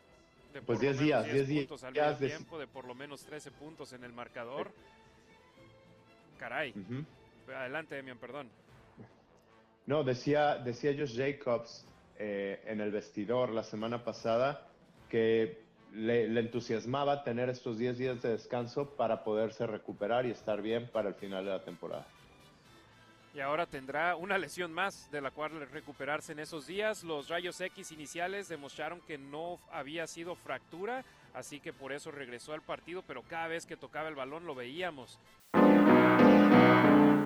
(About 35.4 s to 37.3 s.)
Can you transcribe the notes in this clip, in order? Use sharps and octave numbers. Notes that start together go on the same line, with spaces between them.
F#2 F3 G#3 B3 D4
B1 B2 F#3 B3 D#4
A#2 F3 G#3 B3 D4
B1 B2 F#3 B3 D#4
F2 D3 G#3 D4